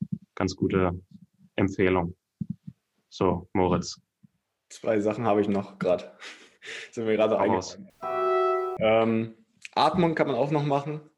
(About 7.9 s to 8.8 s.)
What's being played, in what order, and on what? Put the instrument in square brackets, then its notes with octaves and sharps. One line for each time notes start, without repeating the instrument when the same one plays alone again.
[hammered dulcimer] F#4 G4 B4 [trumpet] E5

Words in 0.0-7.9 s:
ganz gute Empfehlung. So, Moritz. Zwei Sachen habe ich noch gerade. Sind mir gerade eingefallen.